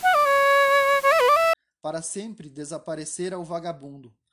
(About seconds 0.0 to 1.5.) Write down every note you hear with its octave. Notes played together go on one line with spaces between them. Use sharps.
F#5
D5
C#5
C#5
E5
B4
D5
E5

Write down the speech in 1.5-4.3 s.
Para sempre desaparecera o vagabundo,